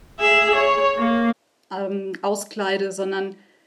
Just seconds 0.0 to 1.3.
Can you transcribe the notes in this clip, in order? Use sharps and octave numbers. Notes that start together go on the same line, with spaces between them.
G#4 E5
C#5
A#3